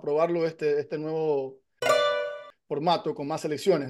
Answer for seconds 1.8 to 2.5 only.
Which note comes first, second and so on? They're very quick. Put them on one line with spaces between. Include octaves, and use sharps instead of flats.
B4 F5 D5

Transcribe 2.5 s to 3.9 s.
formato con más selecciones,